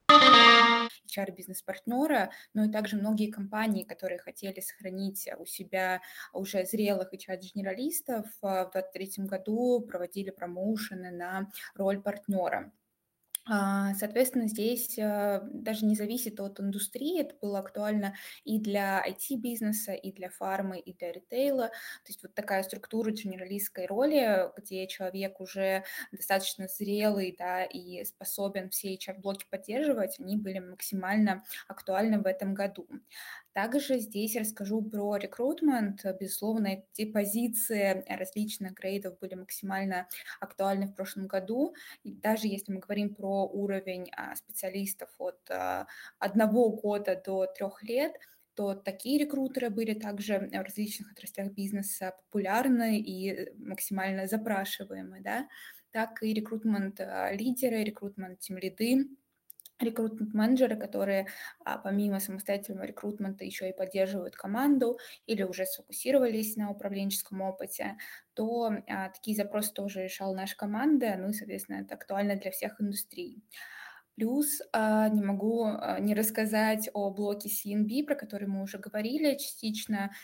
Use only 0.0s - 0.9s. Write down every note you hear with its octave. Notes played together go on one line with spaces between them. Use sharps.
D4 D#6
C4
D#6
A#3
D6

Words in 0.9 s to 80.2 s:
HR-бизнес-партнера, но и также многие компании, которые хотели сохранить у себя уже зрелых HR-дженералистов, а, в 2023 году проводили промоушены на роль партнера. А, соответственно, здесь э, даже не зависит от индустрии, это было актуально и для IT-бизнеса, и для фармы, и для ритейла. То есть вот такая структура генералистской роли, где человек уже достаточно зрелый да, и способен все HR-блоки поддерживать, они были максимально актуальны в этом году. Также здесь расскажу про рекрутмент. Безусловно, эти позиции различных грейдов были максимально актуальны в прошлом году. И даже если мы говорим про уровень а, специалистов от а, одного года до трех лет, то такие рекрутеры были также в различных отраслях бизнеса популярны и максимально запрашиваемы, да, так и рекрутмент-лидеры, рекрутмент-тимлиды, рекрутмент-менеджеры, которые а, помимо самостоятельного рекрутмента еще и поддерживают команду или уже сфокусировались на управленческом опыте, то а, такие запросы тоже решала наша команда, ну и, соответственно, это актуально для всех индустрий. Плюс а, не могу не рассказать о блоке CNB, про который мы уже говорили частично.